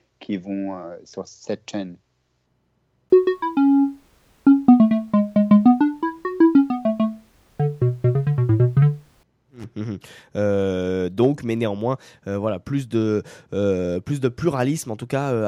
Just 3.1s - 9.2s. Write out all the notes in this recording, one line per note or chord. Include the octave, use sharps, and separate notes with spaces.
F#4
F#4
E4
C#4
C#4
B3
A3
A3
G#3
G#3
G#3
B3
D4
E4
F#4
E4
C#4
B3
A3
A3
D3
B2
B2
C#3
D3
B2
A2
B2
C#3
D3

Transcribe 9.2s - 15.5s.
Euh, donc, mais néanmoins, euh, voilà, plus de euh, plus de pluralisme en tout cas